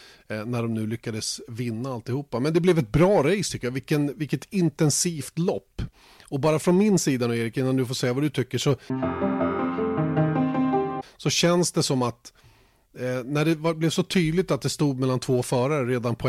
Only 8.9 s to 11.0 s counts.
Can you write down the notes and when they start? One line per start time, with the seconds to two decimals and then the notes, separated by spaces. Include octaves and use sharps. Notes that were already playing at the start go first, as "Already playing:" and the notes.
Already playing: C3
9.02 F2
9.21 G3
9.40 F2
9.59 C4
9.78 A3
9.97 D#3
10.17 D#3
10.35 C4
10.54 C4
10.73 G4